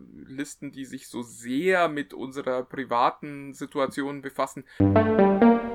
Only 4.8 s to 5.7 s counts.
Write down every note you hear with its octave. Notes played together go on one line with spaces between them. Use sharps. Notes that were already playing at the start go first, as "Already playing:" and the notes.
Already playing: G2
A3
G3
A#3